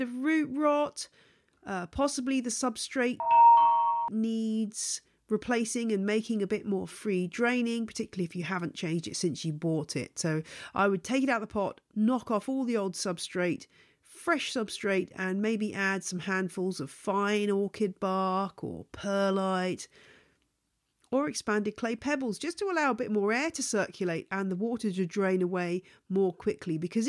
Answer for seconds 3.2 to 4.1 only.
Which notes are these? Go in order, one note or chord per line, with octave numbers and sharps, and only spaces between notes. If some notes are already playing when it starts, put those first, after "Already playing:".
Already playing: E5 A#5
A#5
C#6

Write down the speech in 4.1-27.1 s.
needs replacing and making a bit more free draining, particularly if you haven't changed it since you bought it. So I would take it out of the pot, knock off all the old substrate, fresh substrate, and maybe add some handfuls of fine orchid bark or perlite or expanded clay pebbles just to allow a bit more air to circulate and the water to drain away more quickly. Because